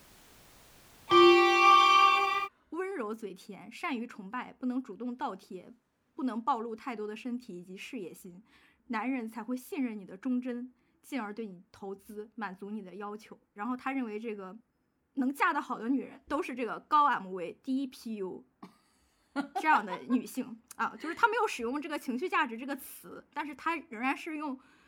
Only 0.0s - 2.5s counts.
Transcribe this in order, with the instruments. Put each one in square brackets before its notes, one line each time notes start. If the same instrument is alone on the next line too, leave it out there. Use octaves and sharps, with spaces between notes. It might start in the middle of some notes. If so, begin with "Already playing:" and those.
[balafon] F4 [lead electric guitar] G4 [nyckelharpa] C#6 [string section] D6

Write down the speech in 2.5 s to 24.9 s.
温柔嘴甜，善于崇拜，不能主动倒贴，不能暴露太多的身体以及事业心，男人才会信任你的忠贞，进而对你投资，满足你的要求。然后他认为这个 能嫁得好的女人都是这个高 MV 低 PU 这样的女性啊，就是她没有使用这个情绪价值这个词，但是她仍然是用